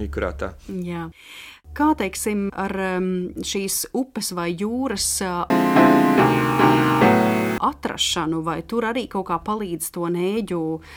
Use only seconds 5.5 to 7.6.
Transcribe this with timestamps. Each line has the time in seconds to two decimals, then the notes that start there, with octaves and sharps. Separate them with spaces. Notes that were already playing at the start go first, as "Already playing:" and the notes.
Already playing: D3 F3 G#3 C4 E4
5.75 D3 F3 G#3 C4 E4
6.17 D2 C3 D#3
6.59 D2 C3 D#3
7.01 A2 F#3 B3